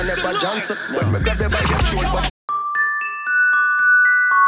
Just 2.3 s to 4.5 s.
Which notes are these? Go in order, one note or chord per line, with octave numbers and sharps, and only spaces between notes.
D6
A6
E7
F#6
D6
F#6
B6
C#6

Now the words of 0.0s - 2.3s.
never dance. When me grab you by your throat, but